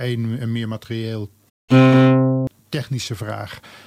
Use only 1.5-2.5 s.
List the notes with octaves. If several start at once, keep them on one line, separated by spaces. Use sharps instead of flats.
C3